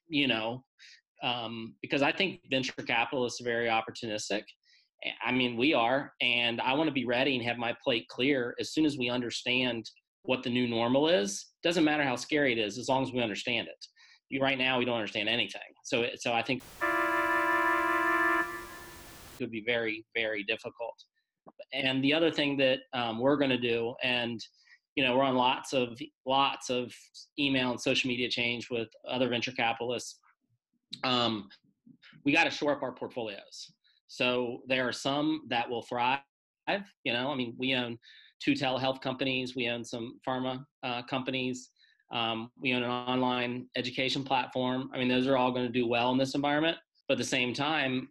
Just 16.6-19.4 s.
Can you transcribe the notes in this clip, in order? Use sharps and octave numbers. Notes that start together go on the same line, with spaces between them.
E4 F4 D5